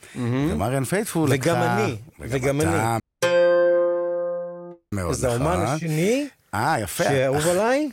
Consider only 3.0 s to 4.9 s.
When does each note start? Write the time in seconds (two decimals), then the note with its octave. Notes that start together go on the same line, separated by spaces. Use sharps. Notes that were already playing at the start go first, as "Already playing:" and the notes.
3.23 F3 C5